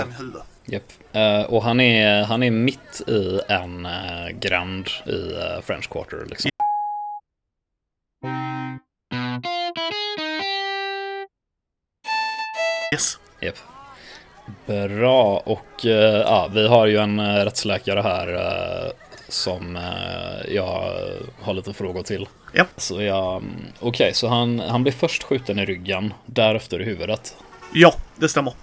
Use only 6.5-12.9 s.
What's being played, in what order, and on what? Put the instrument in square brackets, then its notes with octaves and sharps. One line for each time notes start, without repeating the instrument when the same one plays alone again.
[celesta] G#5
[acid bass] C3 [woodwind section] C4 D#4
[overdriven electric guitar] B2
F4
E4
G#4
D#4
G4
[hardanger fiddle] A5
E5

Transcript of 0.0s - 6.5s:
sen huvud. Japp. Eh, och han är, han är mitt i en uh, grand i French Quarter liksom.